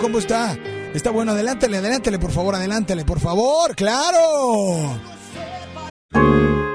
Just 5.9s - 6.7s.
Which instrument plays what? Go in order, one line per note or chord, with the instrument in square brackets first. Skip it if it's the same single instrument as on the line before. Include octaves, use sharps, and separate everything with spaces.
[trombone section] D2 [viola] D3 G#4 [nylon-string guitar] A#3 [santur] C5 C#5 G#5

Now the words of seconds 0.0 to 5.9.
Combo está... Está bueno, adelántale, adelántale, por favor, adelántale, por favor, claro.